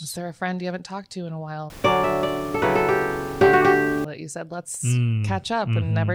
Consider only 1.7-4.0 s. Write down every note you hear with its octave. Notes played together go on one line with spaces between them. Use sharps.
D3 F#3 C#4 D5
E5
D5
A4
C#3 F#3 B3 E4 B4
A4
G4
D3 A3 D4 G4
F#4
G4